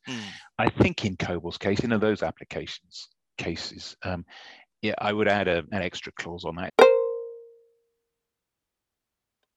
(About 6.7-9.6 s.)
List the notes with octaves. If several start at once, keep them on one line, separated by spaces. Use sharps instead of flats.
A#4 C5